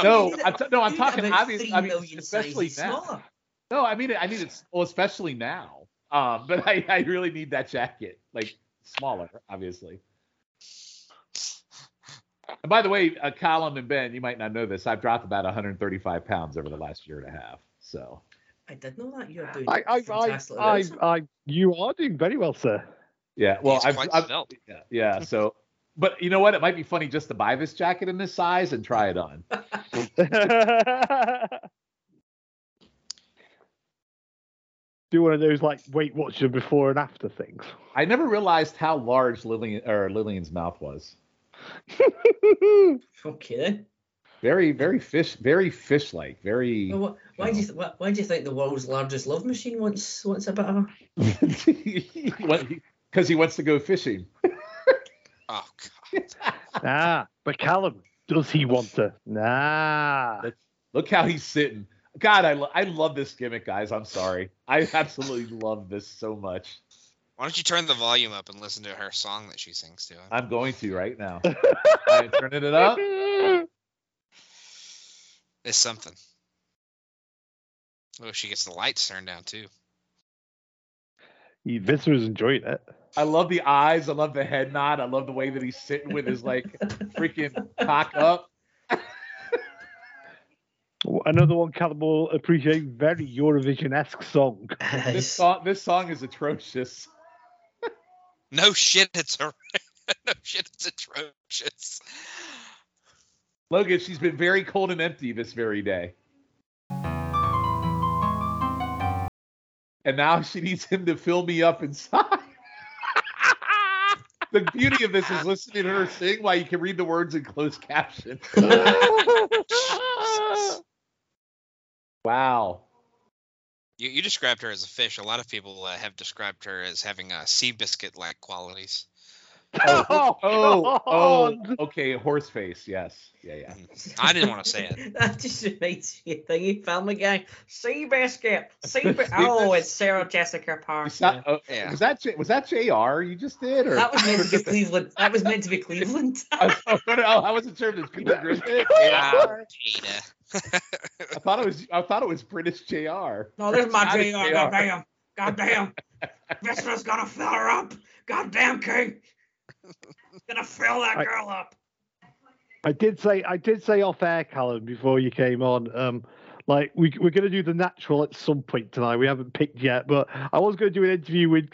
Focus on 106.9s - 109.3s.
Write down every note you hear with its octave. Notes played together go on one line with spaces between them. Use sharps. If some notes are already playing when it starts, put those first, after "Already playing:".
Already playing: C#3 F#3 G#5
E2
D6
A2 C#6
C6
B5
E3 B5
C6
G#3 C#6
D6
C4 C6
F#5
F#2 G5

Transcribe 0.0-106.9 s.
No, I'm t- no, I'm you need it talking about obvious- three I mean, especially now. smaller. No, I mean I need it. Well, especially now. Um, but I, I really need that jacket, like smaller, obviously. And by the way, uh, Colin and Ben, you might not know this. I've dropped about 135 pounds over the last year and a half. So I did know that you're doing I, I, I, fantastic. I, I, you are doing very well, sir. yeah, well, He's I've, quite I've svelte. yeah, yeah. So, but you know what? It might be funny just to buy this jacket in this size and try it on. Do one of those like Weight Watcher before and after things. I never realized how large Lillian or Lillian's mouth was. Okay then. Very, very fish, very fish-like. Very. Well, what, why do you th- why, why do you think the world's largest love machine wants wants a bit of a Because he wants to go fishing. Oh god. ah, but Callum, does he want to? Nah. Look how he's sitting. God, I, lo- I love this gimmick, guys. I'm sorry. I absolutely love this so much. Why don't you turn the volume up and listen to her song that she sings to? Him? I'm going to right now. I'm turning it up. It's something. Oh, she gets the lights turned down too. He- Viscera's enjoying it. I love the eyes. I love the head nod. I love the way that he's sitting with his like freaking cock up. Another one Callum will appreciate. Very Eurovision-esque song. This song, this song is atrocious. No shit, it's a no shit, it's atrocious. Logan, she's been very cold and empty this very day.